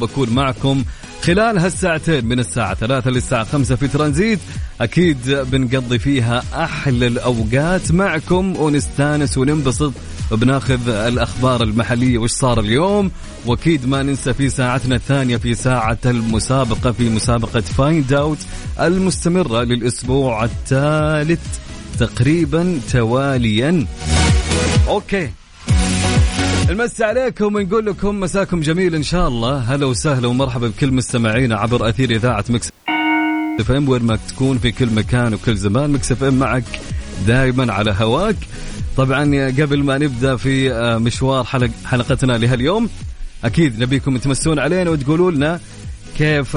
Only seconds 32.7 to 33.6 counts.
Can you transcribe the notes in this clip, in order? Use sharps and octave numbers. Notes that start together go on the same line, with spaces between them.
D#4 F5 F#5 A#5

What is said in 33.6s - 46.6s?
FM. وين ما تكون في كل مكان وكل زمان Mix FM معك دائما على هواك. طبعا قبل ما نبدأ في آه، مشوار حلق حلقتنا لهاليوم أكيد نبيكم تمسون علينا وتقولوا لنا كيف